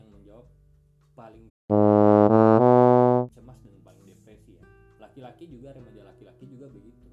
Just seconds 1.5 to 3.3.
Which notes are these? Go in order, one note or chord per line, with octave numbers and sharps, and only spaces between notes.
G#2
A2
B2